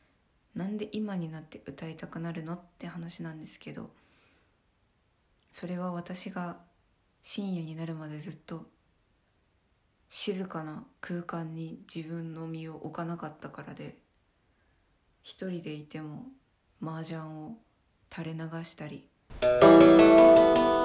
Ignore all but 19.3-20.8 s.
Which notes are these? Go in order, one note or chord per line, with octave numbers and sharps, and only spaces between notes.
B2
E3 F#3 G3
F#3
A3
B3
B3
B3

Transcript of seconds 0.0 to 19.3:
なんで今になって歌いたくなるのって話なんですけどそれは私が深夜になるまでずっと静かな空間に自分の身を置かなかったからで一人でいても麻雀を垂れ流したり